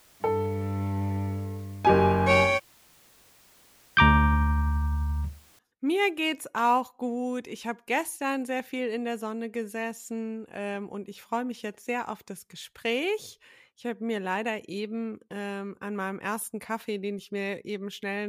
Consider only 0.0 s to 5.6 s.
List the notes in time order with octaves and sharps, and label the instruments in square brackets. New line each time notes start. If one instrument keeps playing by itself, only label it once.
[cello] G2 [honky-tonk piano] A4
[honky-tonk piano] F#1 G4 G#5
[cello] C#5 G5
[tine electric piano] D2 A#5 D6 G6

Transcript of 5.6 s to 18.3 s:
Mir geht's auch gut. Ich habe gestern sehr viel in der Sonne gesessen ähm, und ich freue mich jetzt sehr auf das Gespräch. Ich habe mir leider eben ähm, an meinem ersten Kaffee, den ich mir eben schnell